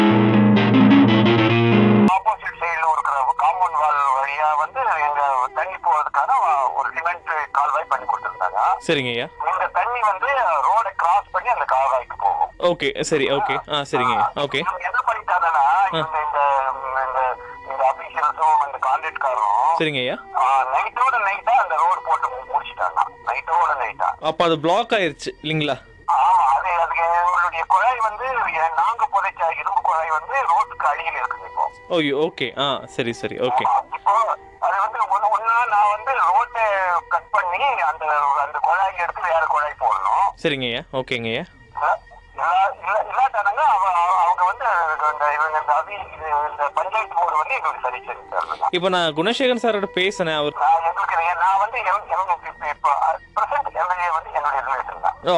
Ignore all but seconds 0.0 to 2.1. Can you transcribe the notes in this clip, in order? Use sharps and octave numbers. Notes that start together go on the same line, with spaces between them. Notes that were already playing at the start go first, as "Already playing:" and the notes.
Already playing: G#3 E4
A#2
G#3
A#2 G4
C4
G#3
C#4
A#2
E4
A#2 F4
E4
A#2 F4
G#3